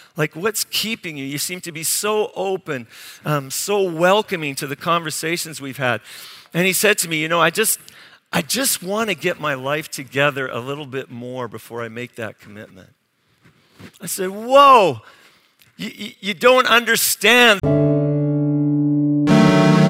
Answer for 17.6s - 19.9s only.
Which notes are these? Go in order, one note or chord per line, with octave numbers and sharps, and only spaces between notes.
D3 C#4 E5
D#3 F#3 A3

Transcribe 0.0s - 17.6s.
Like, what's keeping you? You seem to be so open, um, so welcoming to the conversations we've had. And he said to me, You know, I just, I just want to get my life together a little bit more before I make that commitment. I said, Whoa, you, you don't understand